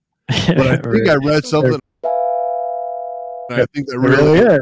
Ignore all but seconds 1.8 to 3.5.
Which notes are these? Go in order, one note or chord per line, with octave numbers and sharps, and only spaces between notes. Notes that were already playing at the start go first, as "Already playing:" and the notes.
B4 E5 F5 G#5